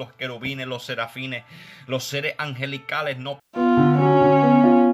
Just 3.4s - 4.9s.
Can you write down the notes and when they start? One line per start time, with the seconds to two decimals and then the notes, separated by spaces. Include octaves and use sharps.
3.55 B3 F4
3.77 D3
3.99 F#3 C#4
4.21 D3
4.42 B3
4.64 F4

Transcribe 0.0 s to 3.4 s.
los querubines, los serafines, los seres angelicales no